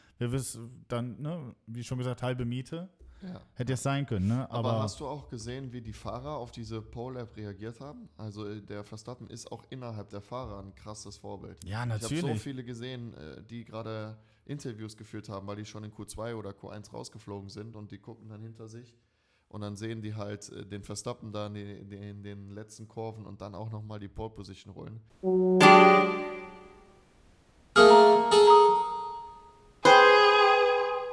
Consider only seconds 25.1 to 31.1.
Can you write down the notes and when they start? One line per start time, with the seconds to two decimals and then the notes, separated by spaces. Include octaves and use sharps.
25.24 F#3
25.60 G#3 D4 G4
27.76 A3 A#3 G#4 A#4 D#6 F6
27.90 A#5
28.32 G#4 A4
28.47 A#5 D#6
29.85 G#4 B4 C5 G5 C6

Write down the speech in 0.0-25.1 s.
wir wissen dann, ne, wie schon gesagt, halbe Miete, Ja. hätte es sein können, ne? Aber, Aber, hast du auch gesehen, wie die Fahrer auf diese Pole-App reagiert haben? Also äh, der Verstappen ist auch innerhalb der Fahrer ein krasses Vorbild. ja, Ich habe so natürlich. viele gesehen, äh, die gerade Interviews geführt haben, weil die schon in Q2 oder Q1 rausgeflogen sind und die gucken dann hinter sich und dann sehen die halt äh, den Verstappen da in den, den- den letzten Kurven und dann auch nochmal die Pole Position holen.